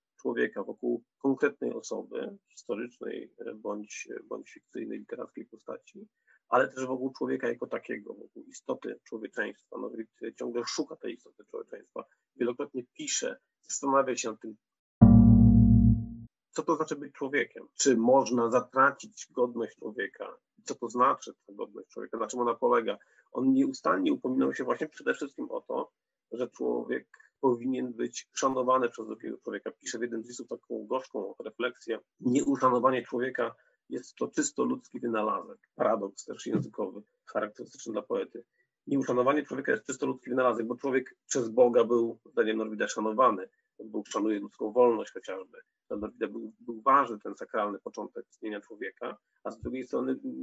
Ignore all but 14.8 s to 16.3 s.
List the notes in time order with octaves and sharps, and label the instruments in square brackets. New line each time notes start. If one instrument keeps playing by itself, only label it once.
[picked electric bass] A#1 A2 G3 A#3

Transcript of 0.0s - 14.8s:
człowieka, wokół konkretnej osoby, historycznej bądź, bądź fikcyjnej, literackiej postaci, ale też wokół człowieka jako takiego, wokół istoty człowieczeństwa. No, ciągle szuka tej istoty człowieczeństwa, wielokrotnie pisze, zastanawia się nad tym,